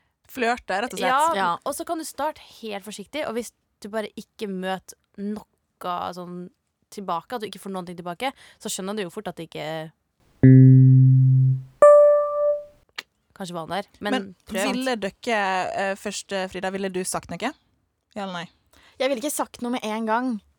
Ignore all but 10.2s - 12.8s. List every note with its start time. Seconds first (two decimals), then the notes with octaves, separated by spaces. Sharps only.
10.43 C3
11.82 D5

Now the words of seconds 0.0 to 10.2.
Flørte, rett og slett. Ja, Ja. Og så kan du starte helt forsiktig, og hvis du bare ikke møter noe sånn tilbake, at du ikke får noen ting tilbake, så skjønner du jo fort at det ikke